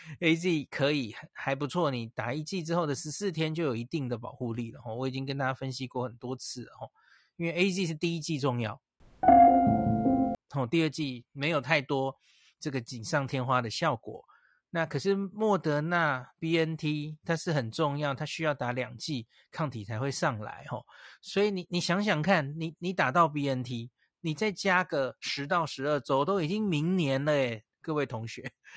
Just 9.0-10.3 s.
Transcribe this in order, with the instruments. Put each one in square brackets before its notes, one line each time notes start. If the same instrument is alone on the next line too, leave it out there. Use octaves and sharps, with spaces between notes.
[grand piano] F#5
C4 F5
C4
A2
A2
C4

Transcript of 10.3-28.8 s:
哦，第二剂没有太多这个锦上添花的效果。那可是莫德纳 BNT 它是很重要，它需要打两剂抗体才会上来哈。所以你你想想看，你你打到 BNT，你再加个十到十二周，都已经明年了诶各位同学